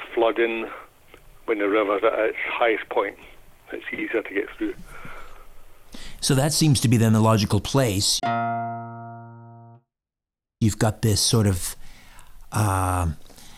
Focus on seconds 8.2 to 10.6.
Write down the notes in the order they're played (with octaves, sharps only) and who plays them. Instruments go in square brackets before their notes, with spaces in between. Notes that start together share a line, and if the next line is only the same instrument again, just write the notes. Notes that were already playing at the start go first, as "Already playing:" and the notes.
[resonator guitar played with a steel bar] A#2 F5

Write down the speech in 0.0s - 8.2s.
flooding, when the river's at its highest point. It's easier to get through. So that seems to be then the logical place.